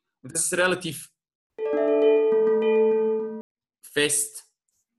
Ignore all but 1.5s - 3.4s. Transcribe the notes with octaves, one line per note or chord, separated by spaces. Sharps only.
A4
D5
D4 E5
A4
A4
A4
A3
A3
A4
A4
A3
A3
A3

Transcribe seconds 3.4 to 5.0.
fest.